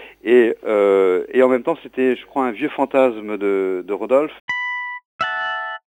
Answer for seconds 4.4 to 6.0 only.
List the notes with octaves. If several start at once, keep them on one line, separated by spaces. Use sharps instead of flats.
B5
E5 F#5 A5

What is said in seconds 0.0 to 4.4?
Et, euh, et en même temps, c'était, je crois, un vieux fantasme de, de Rodolphe,